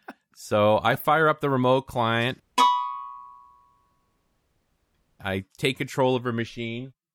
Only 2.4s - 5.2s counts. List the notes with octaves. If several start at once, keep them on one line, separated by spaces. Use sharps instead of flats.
B5 C#6 D#6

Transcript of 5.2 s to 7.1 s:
I take control of her machine.